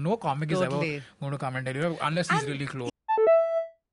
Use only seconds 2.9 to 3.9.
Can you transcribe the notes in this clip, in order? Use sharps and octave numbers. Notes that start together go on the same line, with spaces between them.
A5
A4
E5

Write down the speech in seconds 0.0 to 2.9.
No comic is ever going to come and tell you unless he's really close.